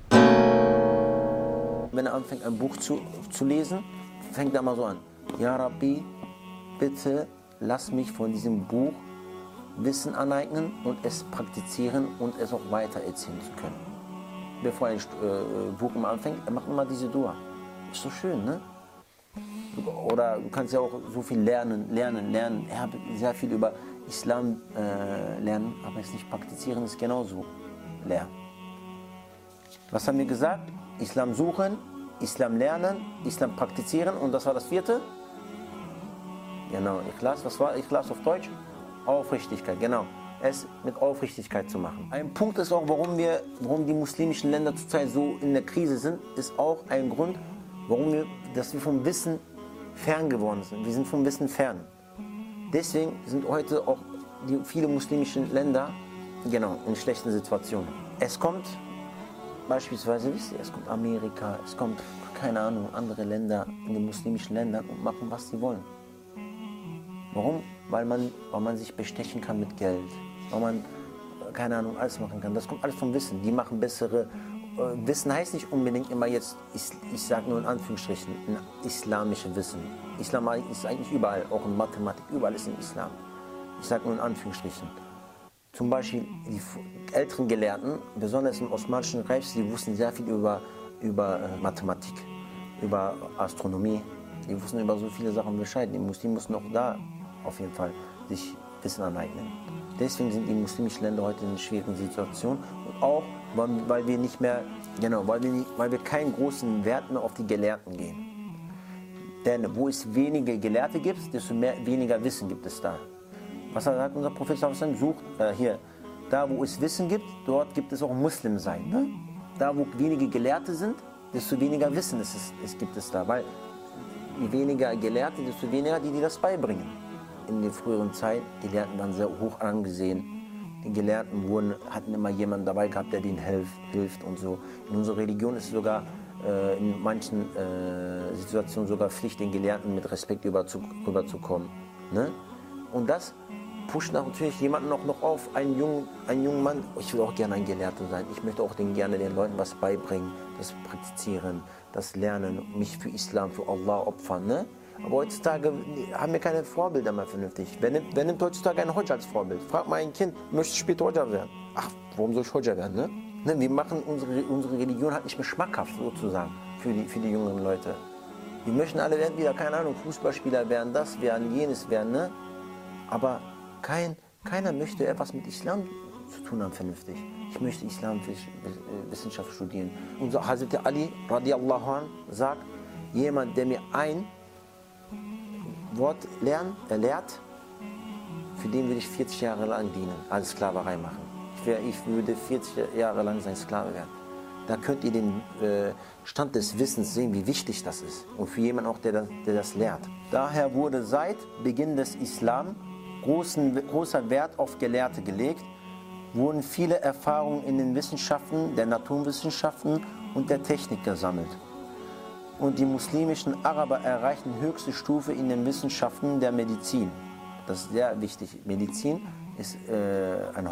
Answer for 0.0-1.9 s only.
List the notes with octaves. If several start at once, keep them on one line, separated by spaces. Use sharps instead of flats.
B2 D#3 A3 A#3 C#4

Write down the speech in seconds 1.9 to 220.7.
wenn er anfängt, ein Buch zu, zu lesen, fängt er mal so an. Ja Rabbi, bitte lass mich von diesem Buch Wissen aneignen und es praktizieren und es auch weiter erzählen zu können. Bevor ein äh, Buch immer anfängt, er macht immer diese Dua. Ist so schön, ne? Oder du kannst ja auch so viel lernen, lernen, lernen. Er hat sehr viel über Islam äh, lernen, aber es nicht praktizieren ist genauso leer. Was haben wir gesagt? Islam suchen, Islam lernen, Islam praktizieren und das war das vierte? Genau, Ikhlas. Was war Ikhlas auf Deutsch? Aufrichtigkeit, genau. Es mit Aufrichtigkeit zu machen. Ein Punkt ist auch, warum, wir, warum die muslimischen Länder zurzeit so in der Krise sind, ist auch ein Grund, warum wir, dass wir vom Wissen fern geworden sind. Wir sind vom Wissen fern. Deswegen sind heute auch die, viele muslimische Länder genau, in schlechten Situationen. Es kommt beispielsweise, wisst ihr, es kommt Amerika, es kommt, keine Ahnung, andere Länder in den muslimischen Ländern und machen, was sie wollen. Warum? Weil man, weil man sich bestechen kann mit Geld, weil man, keine Ahnung, alles machen kann. Das kommt alles vom Wissen. Die machen bessere, Wissen heißt nicht unbedingt immer jetzt, ich, sage nur in Anführungsstrichen, ein islamisches Wissen. Islam ist eigentlich überall, auch in Mathematik, überall ist im Islam. Ich sage nur in Anführungsstrichen. Zum Beispiel die älteren Gelehrten, besonders im Osmanischen Reich, die wussten sehr viel über, über äh, Mathematik, über Astronomie. Die wussten über so viele Sachen Bescheid. Die Muslime mussten auch da auf jeden Fall sich Wissen aneignen. Deswegen sind die muslimischen Länder heute in einer schwierigen Situation und auch, weil wir nicht mehr, genau, weil wir, nicht, weil wir keinen großen Wert mehr auf die Gelehrten geben. Denn wo es weniger Gelehrte gibt, desto mehr, weniger Wissen gibt es da. Was sagt unser Prophet sucht äh, hier, da wo es Wissen gibt, dort gibt es auch Muslim sein. Ne? Da wo wenige Gelehrte sind, desto weniger Wissen ist es, es gibt es da. Weil je weniger Gelehrte, desto weniger die, die das beibringen. In der früheren Zeit, Gelehrten waren sehr hoch angesehen. Gelehrten wurden, hatten immer jemanden dabei gehabt, der denen hilft, hilft und so. In unserer Religion ist sogar äh, in manchen äh, Situationen sogar Pflicht, den Gelehrten mit Respekt rüberzukommen. Ne? Und das pusht natürlich jemanden auch noch auf, einen jungen, einen jungen Mann, ich will auch gerne ein Gelehrter sein, ich möchte auch den, gerne den Leuten was beibringen, das Praktizieren, das Lernen, mich für Islam, für Allah opfern. Ne? Aber heutzutage haben wir keine Vorbilder mehr vernünftig. Wer nimmt, wer nimmt heutzutage einen Hodja als Vorbild? Frag mal ein Kind, möchtest du später Hodja werden? Ach, warum soll ich Hodja werden? Ne? Ne, wir machen unsere, unsere Religion halt nicht mehr schmackhaft sozusagen für die, für die jüngeren Leute. Wir möchten alle entweder, keine Ahnung, Fußballspieler werden, das werden, jenes werden. Ne? Aber kein, keiner möchte etwas mit Islam zu tun haben, vernünftig. Ich möchte Islamwissenschaft studieren. Unser Hazrat Ali radiallahu an sagt, jemand, der mir ein Wort lernt, er lehrt, für den würde ich 40 Jahre lang dienen, als Sklaverei machen. Ich, wär, ich würde 40 Jahre lang sein Sklave werden. Da könnt ihr den äh, Stand des Wissens sehen, wie wichtig das ist. Und für jemanden auch, der das, der das lehrt. Daher wurde seit Beginn des Islam großen, großer Wert auf Gelehrte gelegt, wurden viele Erfahrungen in den Wissenschaften, der Naturwissenschaften und der Technik gesammelt. Und die muslimischen Araber erreichten höchste Stufe in den Wissenschaften der Medizin. Das ist sehr wichtig. Medizin ist äh, ein